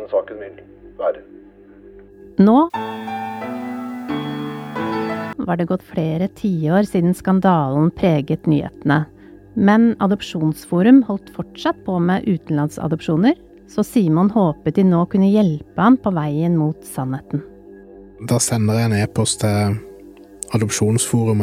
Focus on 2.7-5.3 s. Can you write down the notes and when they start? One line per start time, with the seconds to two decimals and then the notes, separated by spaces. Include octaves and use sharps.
2.73 A2 A3 A5
3.07 G5
3.41 B2 B3 E5
4.08 D2 D3 A3
4.75 A2 E3 A3 B4
4.92 A4
5.09 E5